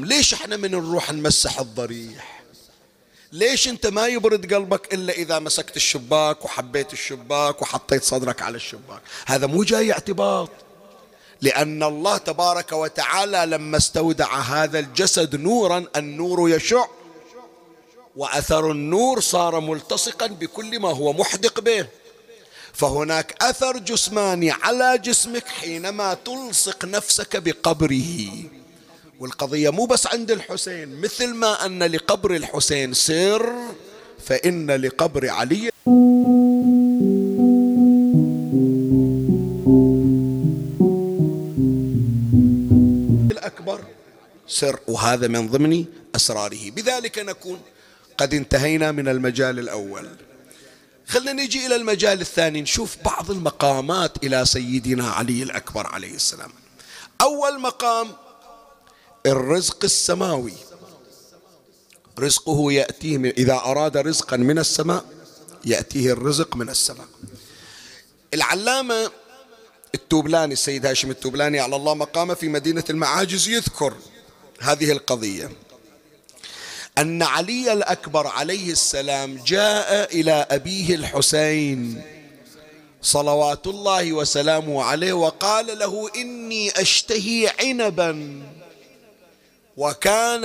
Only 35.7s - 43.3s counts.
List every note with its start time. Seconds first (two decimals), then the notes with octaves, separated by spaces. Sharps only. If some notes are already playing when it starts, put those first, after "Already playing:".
35.86 B3
36.24 B3
36.62 B3
37.00 G3
37.38 B3
37.76 B3
38.13 D#3
38.52 C3
38.91 C2
39.28 F#3
39.66 C2
40.03 C2
40.43 D#3
40.80 F#3
41.19 D#3
41.57 C2
41.94 A#2
42.33 B1
42.71 B1
43.09 A#2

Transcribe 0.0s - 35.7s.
ليش إحنا من نروح نمسح الضريح؟ ليش انت ما يبرد قلبك إلا إذا مسكت الشباك وحبيت الشباك وحطيت صدرك على الشباك؟ هذا مو جاي اعتباط. لأن الله تبارك وتعالى لما استودع هذا الجسد نورا النور يشع. وأثر النور صار ملتصقا بكل ما هو محدق به. فهناك أثر جسماني على جسمك حينما تلصق نفسك بقبره. والقضية مو بس عند الحسين مثل ما أن لقبر الحسين سر فإن لقبر علي